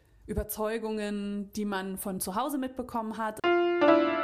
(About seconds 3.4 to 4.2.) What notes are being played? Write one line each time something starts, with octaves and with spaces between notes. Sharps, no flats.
F4
D4
E4